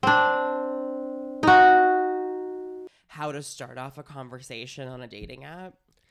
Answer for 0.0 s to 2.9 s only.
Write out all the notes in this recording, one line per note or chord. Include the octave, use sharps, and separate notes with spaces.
C4 D4
D#4 F#4